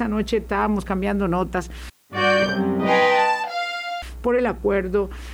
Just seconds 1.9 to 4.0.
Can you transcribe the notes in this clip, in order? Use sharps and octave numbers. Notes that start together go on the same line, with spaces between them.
G2 F#4 D5 G6
C2 F#2 C3
B4 D#5 G5 G#5 A#5 C6
A5
F5